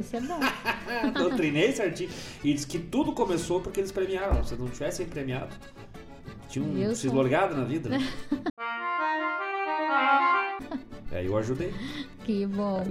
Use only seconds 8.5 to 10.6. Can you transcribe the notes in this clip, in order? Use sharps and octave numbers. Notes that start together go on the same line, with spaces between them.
A#3
F4
D#4
F4
G4
G4
D#4
D#4
C#4
C4
C#4
F4
G4